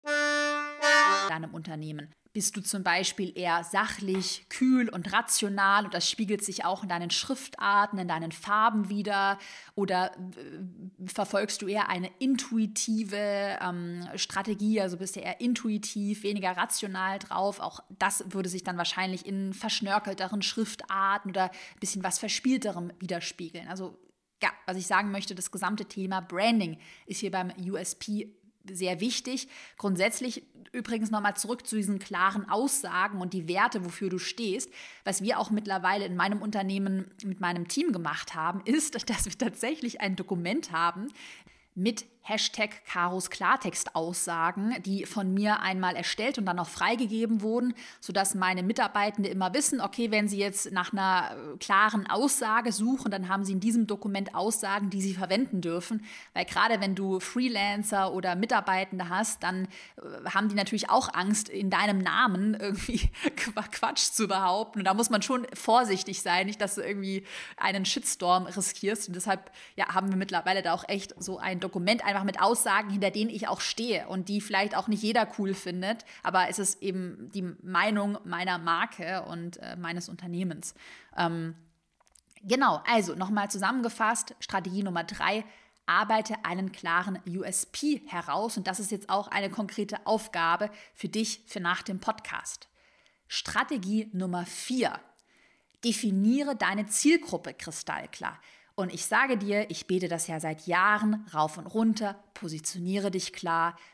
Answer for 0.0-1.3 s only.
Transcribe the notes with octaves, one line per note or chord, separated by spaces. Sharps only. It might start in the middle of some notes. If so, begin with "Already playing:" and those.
D4
D4 D#4 D5
G3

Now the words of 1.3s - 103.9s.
deinem Unternehmen. Bist du zum Beispiel eher sachlich, kühl und rational und das spiegelt sich auch in deinen Schriftarten, in deinen Farben wieder? Oder äh, verfolgst du eher eine intuitive ähm, Strategie, also bist du eher intuitiv, weniger rational drauf? Auch das würde sich dann wahrscheinlich in verschnörkelteren Schriftarten oder ein bisschen was Verspielterem widerspiegeln. Also ja, was ich sagen möchte, das gesamte Thema Branding ist hier beim USP sehr wichtig. Grundsätzlich übrigens nochmal zurück zu diesen klaren Aussagen und die Werte, wofür du stehst. Was wir auch mittlerweile in meinem Unternehmen mit meinem Team gemacht haben, ist, dass wir tatsächlich ein Dokument haben mit Hashtag Karos Klartext-Aussagen, die von mir einmal erstellt und dann auch freigegeben wurden, sodass meine Mitarbeitende immer wissen, okay, wenn sie jetzt nach einer äh, klaren Aussage suchen, dann haben sie in diesem Dokument Aussagen, die sie verwenden dürfen. Weil gerade wenn du Freelancer oder Mitarbeitende hast, dann äh, haben die natürlich auch Angst, in deinem Namen irgendwie Quatsch zu behaupten. Und da muss man schon vorsichtig sein, nicht, dass du irgendwie einen Shitstorm riskierst. Und deshalb ja, haben wir mittlerweile da auch echt so ein Dokument einfach mit Aussagen, hinter denen ich auch stehe und die vielleicht auch nicht jeder cool findet, aber es ist eben die Meinung meiner Marke und äh, meines Unternehmens. Ähm, genau, also nochmal zusammengefasst, Strategie Nummer drei, arbeite einen klaren USP heraus und das ist jetzt auch eine konkrete Aufgabe für dich für nach dem Podcast. Strategie Nummer vier, definiere deine Zielgruppe kristallklar. Und ich sage dir, ich bete das ja seit Jahren rauf und runter, positioniere dich klar,